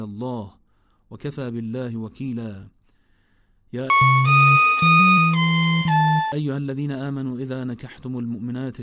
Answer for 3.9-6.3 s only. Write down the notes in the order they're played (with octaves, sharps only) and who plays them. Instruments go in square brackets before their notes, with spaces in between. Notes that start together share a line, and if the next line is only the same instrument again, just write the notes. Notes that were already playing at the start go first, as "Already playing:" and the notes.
Already playing: [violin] C#6
[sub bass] C3
[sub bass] C#3 [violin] D#6
[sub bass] E3 [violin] D#6
[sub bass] F#3
E3
[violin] C6
[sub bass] E3
[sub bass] D#3 [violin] A5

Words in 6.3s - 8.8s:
أيها الذين آمنوا إذا نكحتم المؤمنات